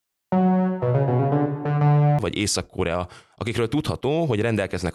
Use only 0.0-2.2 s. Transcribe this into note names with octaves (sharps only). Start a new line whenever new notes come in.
F#3
B2
C#3
B2
C#3
D3
D3
D3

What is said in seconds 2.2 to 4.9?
vagy Észak-Korea, akikről tudható, hogy rendelkeznek